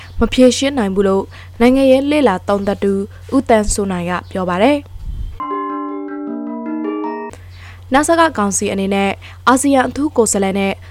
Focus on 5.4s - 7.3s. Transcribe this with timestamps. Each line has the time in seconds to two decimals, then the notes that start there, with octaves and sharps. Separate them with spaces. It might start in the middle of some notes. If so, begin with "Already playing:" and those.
Already playing: D4 C6
5.51 G4
5.70 D4
5.89 G4
6.08 D4
6.27 A#3
6.47 A#3
6.66 D#4
6.84 G#4
7.04 A#3 A#5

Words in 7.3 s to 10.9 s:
နာဆာကကောင်စီအနေနဲ့အာဆီယံအထူးကိုယ်စားလှယ်နဲ့